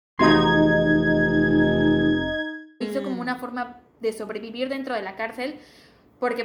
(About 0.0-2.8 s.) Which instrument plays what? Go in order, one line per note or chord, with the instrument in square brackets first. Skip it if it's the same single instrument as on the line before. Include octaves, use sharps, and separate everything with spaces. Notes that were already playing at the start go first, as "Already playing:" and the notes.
[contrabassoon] F1 [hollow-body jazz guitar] E2 F#4 C6 [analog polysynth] D#4 G#6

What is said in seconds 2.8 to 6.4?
hizo como Mm. una forma de sobrevivir dentro de la cárcel, porque